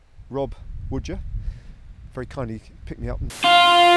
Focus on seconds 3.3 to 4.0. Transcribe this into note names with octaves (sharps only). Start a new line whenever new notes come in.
F4